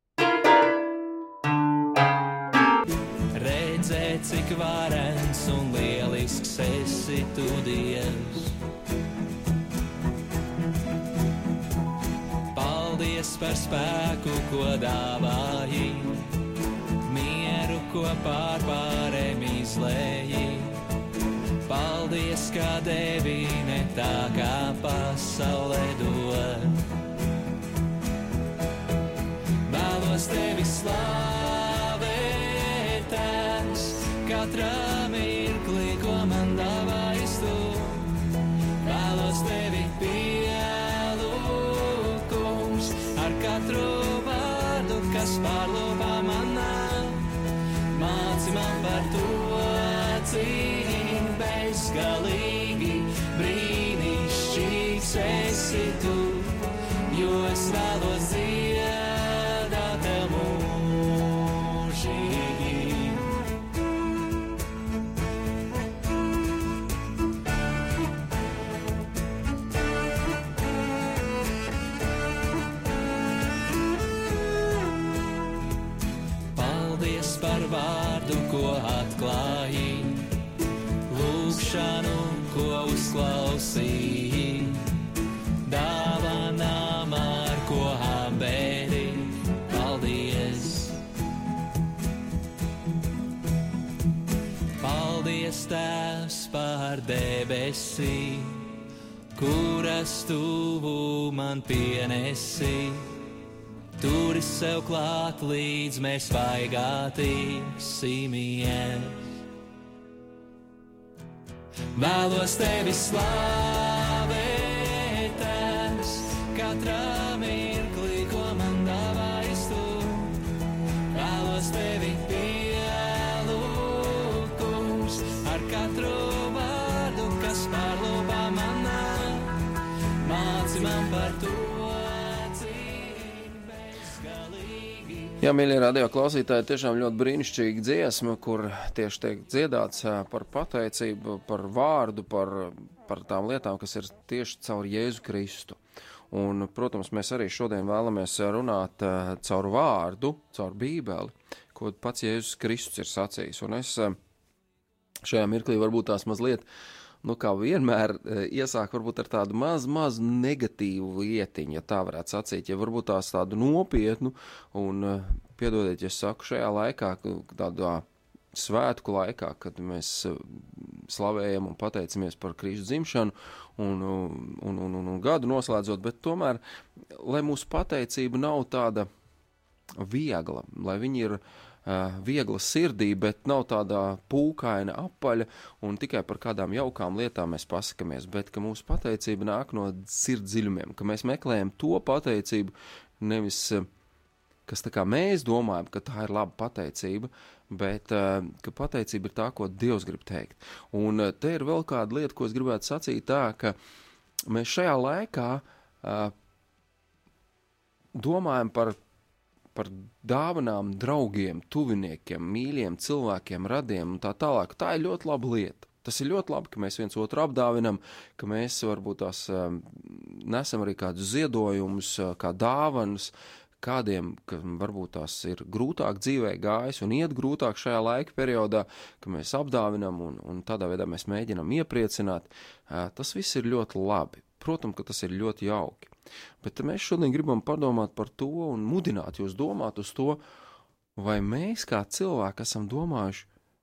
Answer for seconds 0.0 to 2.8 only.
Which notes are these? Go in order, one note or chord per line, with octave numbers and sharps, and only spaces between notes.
E4 F4 A#4
E4 F4 G#4 A#4 B4 D5
E4
D3
C#3 C#4 G#4 C5 F5 G5
A#3 C4 C#4 G4 A4 A#4